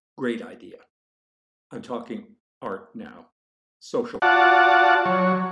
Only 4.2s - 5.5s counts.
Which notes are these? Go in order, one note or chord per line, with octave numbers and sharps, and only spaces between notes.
F4 F#4 D5 F#5 A5
F#3 C#5